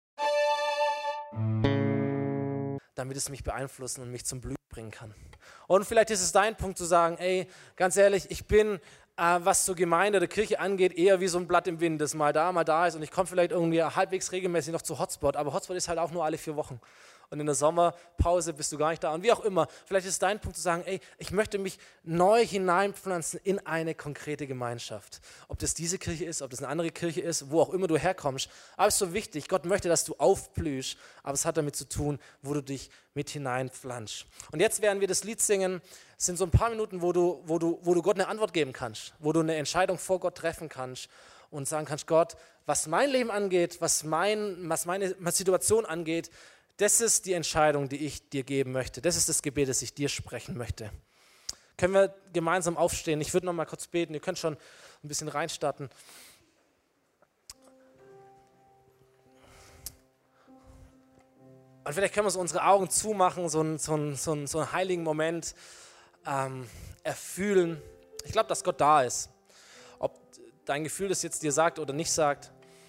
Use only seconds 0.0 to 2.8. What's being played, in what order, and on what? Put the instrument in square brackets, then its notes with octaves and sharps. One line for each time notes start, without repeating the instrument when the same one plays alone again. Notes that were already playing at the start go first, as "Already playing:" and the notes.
[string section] D5 A5
A2
[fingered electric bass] C#3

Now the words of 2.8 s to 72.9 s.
damit es mich beeinflussen und mich zum Blühen bringen kann. Und vielleicht ist es dein Punkt zu sagen, ey, ganz ehrlich, ich bin äh, was zur Gemeinde oder Kirche angeht, eher wie so ein Blatt im Wind, das mal da, mal da ist. Und ich komme vielleicht irgendwie halbwegs regelmäßig noch zu Hotspot, aber Hotspot ist halt auch nur alle vier Wochen und in der Sommerpause bist du gar nicht da und wie auch immer. Vielleicht ist dein Punkt zu sagen, ey, ich möchte mich neu hineinpflanzen in eine konkrete Gemeinschaft. Ob das diese Kirche ist, ob das eine andere Kirche ist, wo auch immer du herkommst. Aber es ist so wichtig, Gott möchte, dass du aufblühst, aber es hat damit zu tun, wo du dich mit hineinpflanzt. Und jetzt werden wir das Lied singen. Es sind so ein paar Minuten, wo du, wo du, wo du Gott eine Antwort geben kannst, wo du eine Entscheidung vor Gott treffen kannst und sagen kannst, Gott, was mein Leben angeht, was, mein, was meine Situation angeht, das ist die Entscheidung, die ich dir geben möchte. Das ist das Gebet, das ich dir sprechen möchte. Können wir gemeinsam aufstehen? Ich würde noch mal kurz beten. Ihr könnt schon ein bisschen reinstarten. Und vielleicht können wir so unsere Augen zumachen, so einen, so einen, so einen, so einen heiligen Moment ähm, erfühlen. Ich glaube, dass Gott da ist. Ob dein Gefühl das jetzt dir sagt oder nicht sagt,